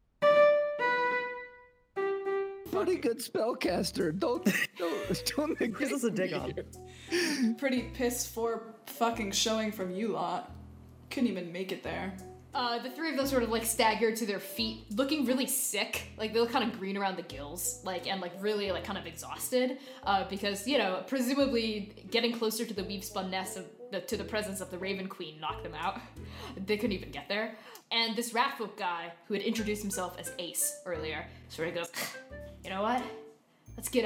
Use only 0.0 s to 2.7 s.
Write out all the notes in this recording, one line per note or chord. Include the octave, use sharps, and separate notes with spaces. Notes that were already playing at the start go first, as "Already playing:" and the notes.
D5
B4
G4
G4